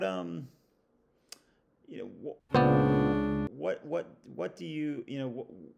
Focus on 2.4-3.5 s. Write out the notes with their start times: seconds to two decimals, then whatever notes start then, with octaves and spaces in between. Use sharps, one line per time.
2.54 C#2 A#2 C#3 B3 D4 C5 D5